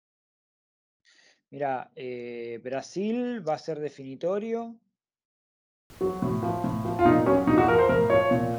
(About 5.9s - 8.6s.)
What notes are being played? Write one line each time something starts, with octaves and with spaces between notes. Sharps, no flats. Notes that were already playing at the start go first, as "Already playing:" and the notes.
F#3
A2
F3
A2
F3
F4
A#2 D#4
F#3 C#4
A#2 D#4
F#4
F3 A#4
C5
A2 A#4
F3 C#5
A#2